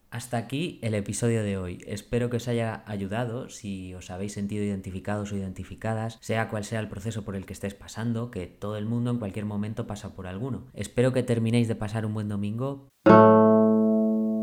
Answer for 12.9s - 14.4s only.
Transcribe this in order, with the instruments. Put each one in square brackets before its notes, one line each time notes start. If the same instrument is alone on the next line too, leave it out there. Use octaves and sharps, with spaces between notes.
[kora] A2 A3